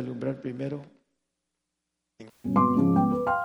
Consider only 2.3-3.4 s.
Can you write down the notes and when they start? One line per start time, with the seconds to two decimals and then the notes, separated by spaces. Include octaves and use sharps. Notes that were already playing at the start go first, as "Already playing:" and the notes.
2.44 G1 B2 C#4
2.56 G#1 B3 C6 D6
2.75 G#2 C#3 F3 G#3
2.95 C#2 B3 G5
3.11 B4
3.26 F5 G5 C6 F6